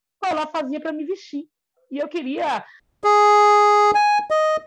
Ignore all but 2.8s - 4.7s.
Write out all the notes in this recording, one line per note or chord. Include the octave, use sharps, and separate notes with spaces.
G#4
G#5
D#5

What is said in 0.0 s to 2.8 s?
ou ela fazia para me vestir. E eu queria